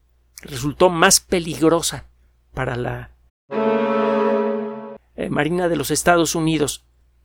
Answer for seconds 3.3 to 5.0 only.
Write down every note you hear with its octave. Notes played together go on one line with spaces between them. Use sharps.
C#3 A3 A#3